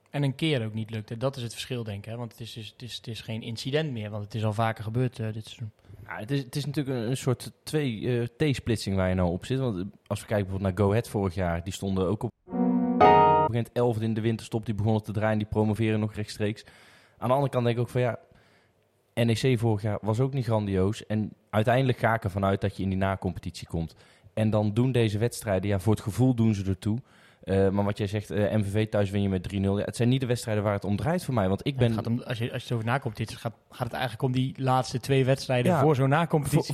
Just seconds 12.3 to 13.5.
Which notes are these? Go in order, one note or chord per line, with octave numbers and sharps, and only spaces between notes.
F#3 A#3 B3
F2 D3 D#3 G#4 A#4 D#5 F#5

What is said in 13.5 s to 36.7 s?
een gegeven moment 11 in de winterstop. Die begonnen te draaien, die promoveren nog rechtstreeks. Aan de andere kant denk ik ook van ja, NEC vorig jaar was ook niet grandioos. En uiteindelijk ga ik ervan uit dat je in die na-competitie komt. En dan doen deze wedstrijden, ja, voor het gevoel doen ze ertoe. Eh, maar wat jij zegt, eh, MVV thuis win je met 3-0. Ja, het zijn niet de wedstrijden waar het om draait voor mij. Want ik Ja, het ben, gaat om, als, je, als je het over nacompetitie gaat, gaat het eigenlijk om die laatste twee wedstrijden Ja, voor zo'n voor, nacompetitie.